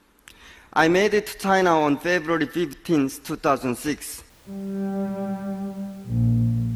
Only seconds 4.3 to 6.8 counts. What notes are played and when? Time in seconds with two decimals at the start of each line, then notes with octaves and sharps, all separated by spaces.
4.46 G3
6.07 A#1